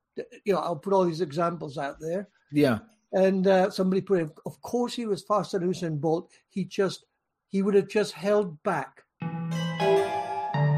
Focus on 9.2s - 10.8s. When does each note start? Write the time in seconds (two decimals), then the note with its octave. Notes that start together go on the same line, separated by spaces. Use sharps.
9.22 E3
9.51 C5 B5
9.80 E3 G3 F5 G#5
9.96 F5 A5 D6
10.54 D3 A#5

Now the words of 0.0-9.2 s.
You know, I'll put all these examples out there. Yeah. And uh, somebody put, in, of course, he was faster than Usain Bolt. He just, he would have just held back